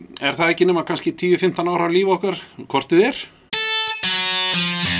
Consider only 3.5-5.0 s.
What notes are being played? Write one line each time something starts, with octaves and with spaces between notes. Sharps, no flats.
A4
F#3
F3
F2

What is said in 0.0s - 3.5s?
er það ekki nema kannski 10-15 ára líf okkar, hvort þið er,